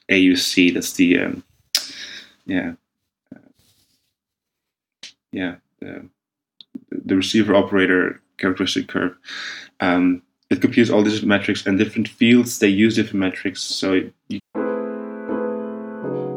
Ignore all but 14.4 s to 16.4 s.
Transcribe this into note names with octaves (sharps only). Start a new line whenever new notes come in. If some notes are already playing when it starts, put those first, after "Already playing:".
A3 C4 E4 G#4 B4
A3 C4 E4 G#4 B4
C#3 F#3 B3 D#4 G#4